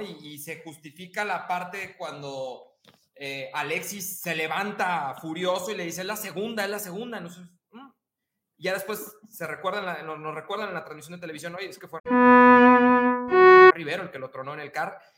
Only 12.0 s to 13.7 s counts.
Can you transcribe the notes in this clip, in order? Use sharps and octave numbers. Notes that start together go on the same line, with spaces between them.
B3
F#4